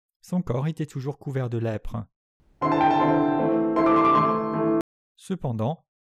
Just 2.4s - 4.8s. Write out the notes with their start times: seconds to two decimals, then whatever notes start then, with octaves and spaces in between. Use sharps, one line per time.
2.61 D3 C4 E4 C6
2.72 A5
2.81 G5
2.91 A5
3.00 D3 C4 E4 C6
3.39 E3 A3 C4 E4
3.76 E3 A3 C4 E4 C6
3.86 D6
3.96 C6
4.05 D6
4.15 E3 A3 E4 C6
4.53 E3 A3 E4